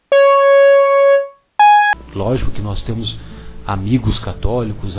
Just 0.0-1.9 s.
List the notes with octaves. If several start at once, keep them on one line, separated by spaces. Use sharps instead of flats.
C#5
G#5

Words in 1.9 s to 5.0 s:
lógico que nós temos amigos católicos,